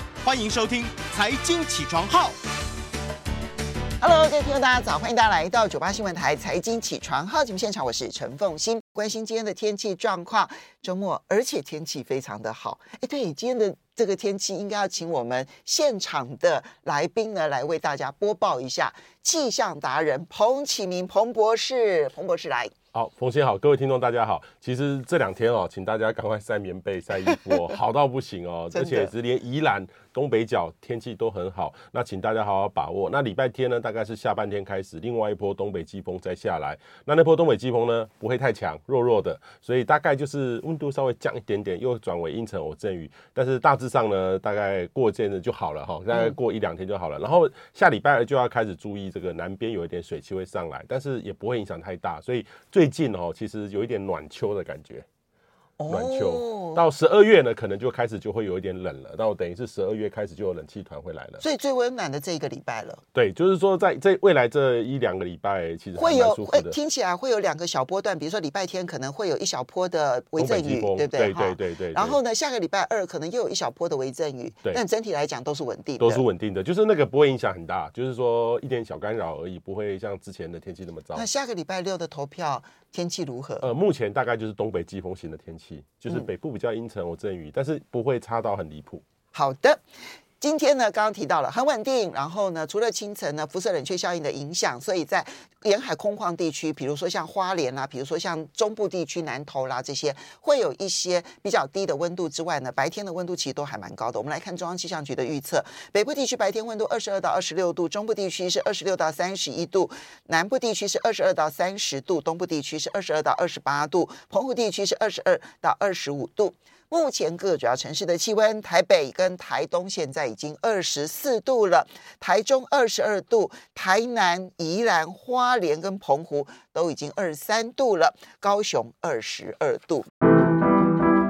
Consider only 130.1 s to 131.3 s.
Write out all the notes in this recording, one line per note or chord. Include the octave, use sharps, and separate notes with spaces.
C3 E3 A3
E3
G3 B3 E4
E3
G3 B3 E4